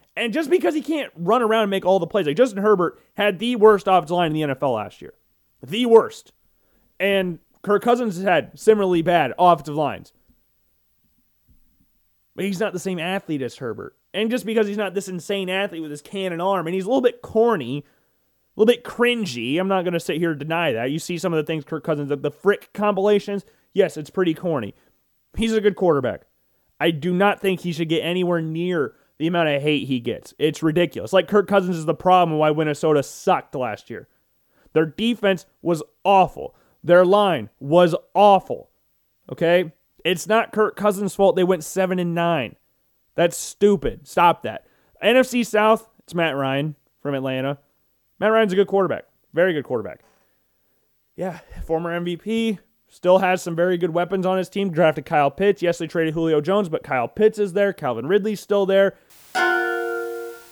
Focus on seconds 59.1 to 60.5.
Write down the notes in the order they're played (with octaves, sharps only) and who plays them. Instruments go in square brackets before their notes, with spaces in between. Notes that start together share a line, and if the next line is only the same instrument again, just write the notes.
[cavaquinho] F4 A4 A#4 F#5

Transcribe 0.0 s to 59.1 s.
And just because he can't run around and make all the plays, like Justin Herbert had the worst offensive line in the NFL last year. The worst. And Kirk Cousins had similarly bad offensive lines. But he's not the same athlete as Herbert. And just because he's not this insane athlete with his cannon arm, and he's a little bit corny, a little bit cringy, I'm not going to sit here and deny that. You see some of the things Kirk Cousins, the, the Frick compilations, yes, it's pretty corny. He's a good quarterback. I do not think he should get anywhere near the amount of hate he gets. It's ridiculous. Like Kirk Cousins is the problem why Minnesota sucked last year. Their defense was awful. Their line was awful. Okay? It's not Kirk Cousins' fault they went 7 and 9. That's stupid. Stop that. NFC South, it's Matt Ryan from Atlanta. Matt Ryan's a good quarterback. Very good quarterback. Yeah, former MVP, still has some very good weapons on his team. Drafted Kyle Pitts. Yes, they traded Julio Jones, but Kyle Pitts is there. Calvin Ridley's still there.